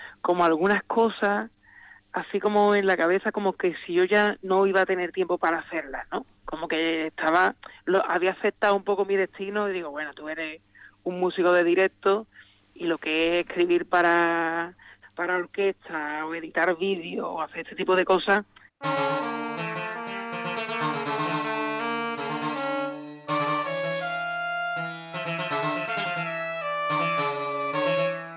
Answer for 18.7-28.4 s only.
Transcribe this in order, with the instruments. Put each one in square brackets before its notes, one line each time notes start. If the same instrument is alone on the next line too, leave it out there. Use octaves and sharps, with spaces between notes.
[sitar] D3 [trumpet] C#4
[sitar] C#3
D3
[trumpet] A#3
[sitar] E3 [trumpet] A3
[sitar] F3
[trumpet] A#3
[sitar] G3
F3
F3
A3
[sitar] A3 [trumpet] A#3
[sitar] D3
C#3
[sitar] C#3 [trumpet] A3
[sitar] D3
E3
D3
[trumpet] A3
A#3
[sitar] C#3 [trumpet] A#3
[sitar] D3
D3
[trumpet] C#4
[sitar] D3 [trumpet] D5
[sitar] C#3
D3
[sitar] E3 [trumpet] C#5
[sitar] E3
[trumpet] F5
[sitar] E3
[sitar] F3 [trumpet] E5
[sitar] E3
F3
[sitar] C#3 [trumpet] E5
[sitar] D3
F3
[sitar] A3 [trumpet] F5
[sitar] G3
F3
E3
[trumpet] E5
D5
[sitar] D3
E3
C#3
[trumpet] D5
[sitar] D3 [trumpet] C#5
[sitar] E3
E3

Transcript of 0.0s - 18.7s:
como algunas cosas así como en la cabeza como que si yo ya no iba a tener tiempo para hacerlas, ¿no? Como que estaba, lo, había aceptado un poco mi destino y digo, bueno, tú eres un músico de directo y lo que es escribir para, para orquesta o editar vídeos o hacer este tipo de cosas,